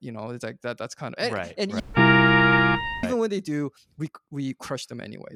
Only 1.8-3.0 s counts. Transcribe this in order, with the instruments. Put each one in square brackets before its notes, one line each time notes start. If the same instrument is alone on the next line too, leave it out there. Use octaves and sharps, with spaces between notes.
[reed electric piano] C3 G3 E4 [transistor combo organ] F4 G#5 D6 [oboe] A#4 [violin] A#5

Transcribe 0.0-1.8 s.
You know, it's like that. That's kind of and, Right, and right.